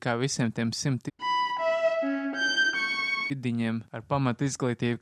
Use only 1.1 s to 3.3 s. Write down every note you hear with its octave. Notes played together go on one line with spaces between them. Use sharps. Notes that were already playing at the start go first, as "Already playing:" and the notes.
B5
E5
C#4
G6
C#6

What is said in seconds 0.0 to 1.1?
kā visiem tiem simt